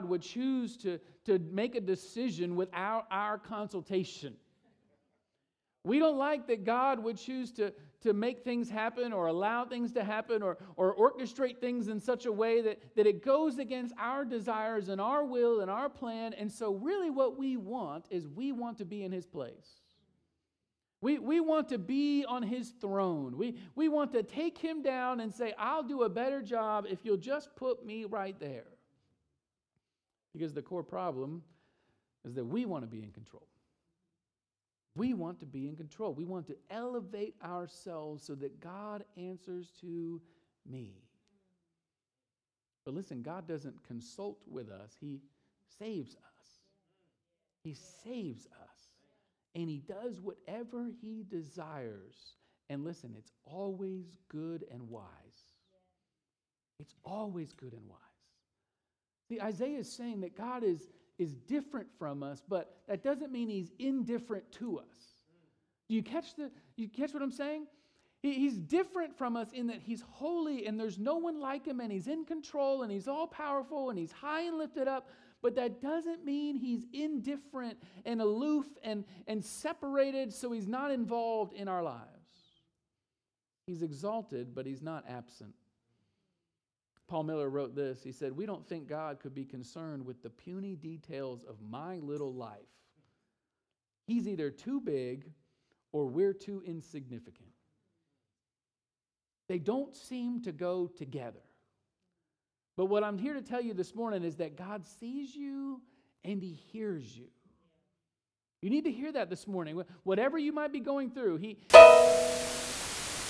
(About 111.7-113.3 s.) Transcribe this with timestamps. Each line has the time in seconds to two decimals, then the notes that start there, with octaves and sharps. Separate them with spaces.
111.74 B3 A#4 D#5 E5